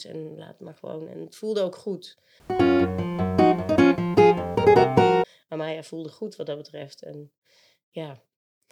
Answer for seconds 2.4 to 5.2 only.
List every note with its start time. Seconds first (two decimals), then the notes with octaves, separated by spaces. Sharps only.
2.50 F#4
2.59 F#2 C#4 F4
2.79 F#2
2.98 F3
3.19 F#2
3.38 F3 D#4 F#4
3.58 F#2
3.69 D#4
3.78 F3 C#4 F4
3.98 F3
4.17 F3 F4 G#4
4.37 F2
4.57 F2 A#4
4.67 G#4
4.76 C3 F#4 A#4
4.97 F3 F#4 A#4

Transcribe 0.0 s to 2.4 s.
En laat maar gewoon. En het voelde ook goed.